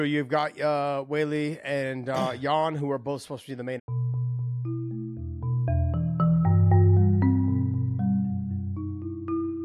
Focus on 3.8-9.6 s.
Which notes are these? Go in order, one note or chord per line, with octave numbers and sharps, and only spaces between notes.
B2
B2
B2
E4
A3
E2
B2
E2
E3
E3
G2
G2
G3
C4
B2
B2
G3
F#2
F#2
D#4
E4
E4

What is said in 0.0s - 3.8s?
You've got uh, Weili and uh, Jan, who are both supposed to be the main